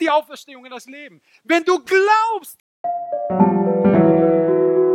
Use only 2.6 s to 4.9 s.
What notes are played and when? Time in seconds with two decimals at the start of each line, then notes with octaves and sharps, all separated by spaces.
2.84 F5
3.12 D5
3.30 F#3
3.39 F3 G3 A5
3.66 B4
3.84 G3
3.93 E3 F#3 E5
4.22 B4
4.48 F#4
4.76 F#4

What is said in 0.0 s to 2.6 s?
die Auferstehung und das Leben. Wenn du glaubst,